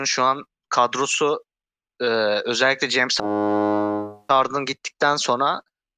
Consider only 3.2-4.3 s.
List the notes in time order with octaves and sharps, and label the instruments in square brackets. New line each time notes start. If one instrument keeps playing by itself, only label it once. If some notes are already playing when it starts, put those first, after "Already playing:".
Already playing: [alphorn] G#2